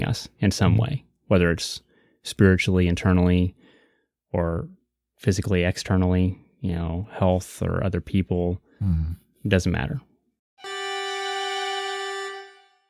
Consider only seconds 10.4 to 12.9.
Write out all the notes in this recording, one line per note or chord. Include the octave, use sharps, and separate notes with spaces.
G4 F#5 G5 A6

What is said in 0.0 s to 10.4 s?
us in some way, whether it's spiritually, internally, or physically, externally, you know, health or other people. Mhm. It doesn't matter.